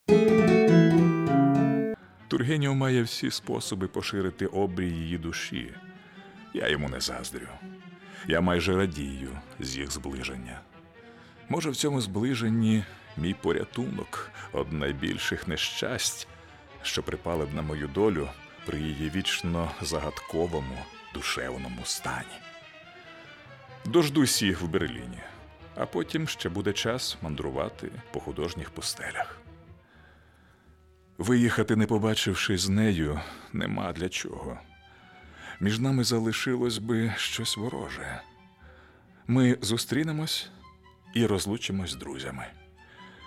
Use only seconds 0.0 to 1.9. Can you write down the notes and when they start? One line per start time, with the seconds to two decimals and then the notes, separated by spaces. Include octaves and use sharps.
0.08 A3 G#4
0.28 G4
0.38 A3
0.47 F#4
0.67 E3 E4
0.90 F#4
0.97 E3 G4
1.26 C#3
1.55 A3